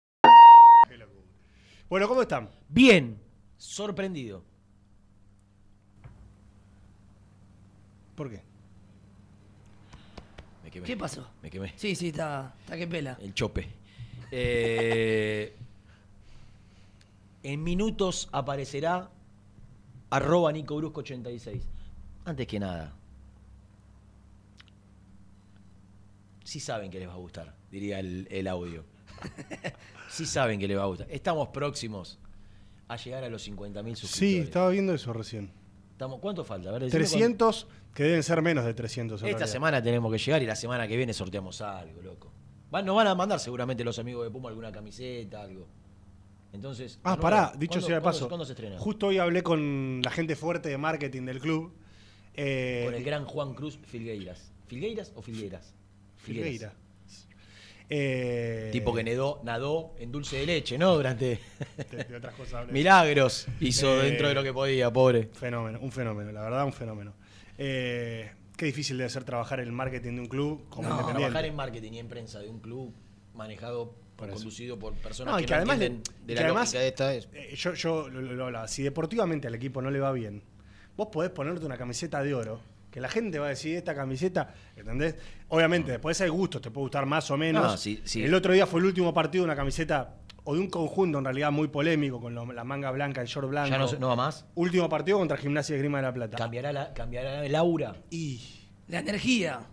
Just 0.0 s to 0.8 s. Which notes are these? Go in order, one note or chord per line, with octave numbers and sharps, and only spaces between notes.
A#5